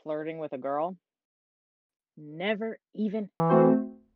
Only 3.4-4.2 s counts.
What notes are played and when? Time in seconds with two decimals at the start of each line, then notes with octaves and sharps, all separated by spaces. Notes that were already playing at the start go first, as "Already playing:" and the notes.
Already playing: E3
3.49 A3 C4 F#4 C5